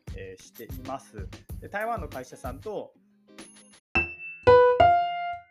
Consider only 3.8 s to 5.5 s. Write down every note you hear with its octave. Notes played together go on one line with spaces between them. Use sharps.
E7
B4
F5